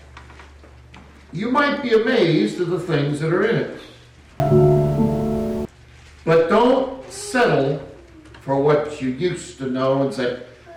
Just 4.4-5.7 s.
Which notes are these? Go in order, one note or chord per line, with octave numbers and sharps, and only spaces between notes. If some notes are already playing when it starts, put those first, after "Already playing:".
Already playing: D3 E5 F5
D2
A3